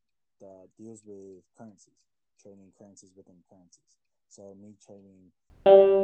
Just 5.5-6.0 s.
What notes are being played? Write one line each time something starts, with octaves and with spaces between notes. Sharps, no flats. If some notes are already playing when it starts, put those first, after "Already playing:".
G3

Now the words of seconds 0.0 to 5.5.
that deals with currencies, trading currencies within currencies. So me trading